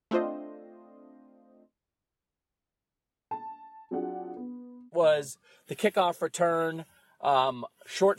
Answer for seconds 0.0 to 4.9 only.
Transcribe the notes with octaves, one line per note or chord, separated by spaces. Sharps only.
A3 C4 D4 F4 C5 D#5
A5
F#3 C4 D4 F4 G#4 F#5
B3